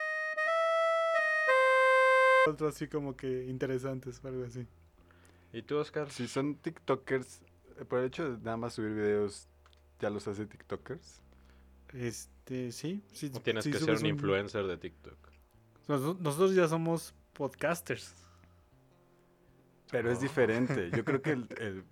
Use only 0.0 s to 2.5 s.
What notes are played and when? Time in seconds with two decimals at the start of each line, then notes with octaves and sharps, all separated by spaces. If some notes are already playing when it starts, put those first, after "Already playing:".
Already playing: D#5
0.37 D#5
0.47 E5
1.15 D#5
1.48 C5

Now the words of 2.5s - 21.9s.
otros así como que interesantes o algo así. ¿Y tú, Oscar? Si son TikTokers, eh, por el hecho de nada más subir videos, ¿ya los hace TikTokers? Este, sí. sí ¿O tienes sí que ser un influencer de TikTok? Nos- Nosotros ya somos podcasters. Pero es diferente. Yo creo que el- el-